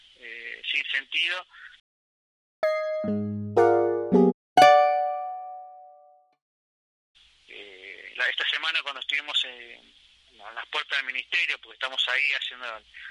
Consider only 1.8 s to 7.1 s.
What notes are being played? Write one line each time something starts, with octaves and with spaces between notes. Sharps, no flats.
D#5 G#6 C7
G#2 G#3
F4 G#4 A#4 D5 F5 F#5
F#3 A#3 B3 G4 G#4
D5 F#5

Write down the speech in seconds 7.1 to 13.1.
Eh, la- esta semana cuando estuvimos en, las puertas del ministerio, porque estamos ahí haciendo,